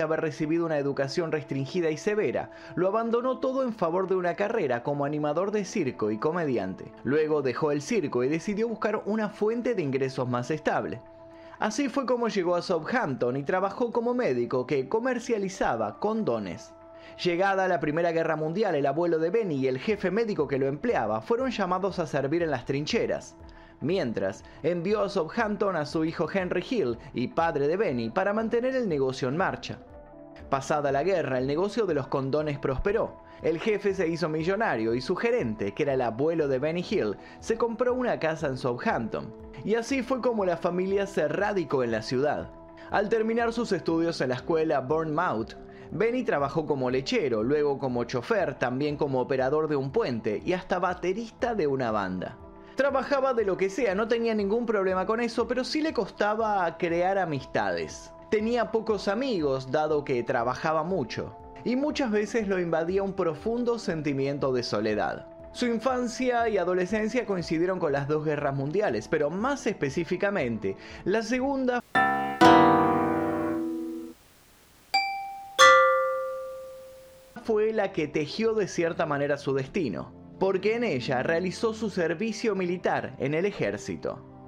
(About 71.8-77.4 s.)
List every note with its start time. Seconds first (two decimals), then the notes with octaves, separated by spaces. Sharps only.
71.95 C#2 E6 A6
72.41 G1 D#2 A#3 B3 E4
74.94 G5
75.59 C5 C#6 D6 F6 A6 B6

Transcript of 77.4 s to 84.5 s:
fue la que tejió de cierta manera su destino, porque en ella realizó su servicio militar en el ejército.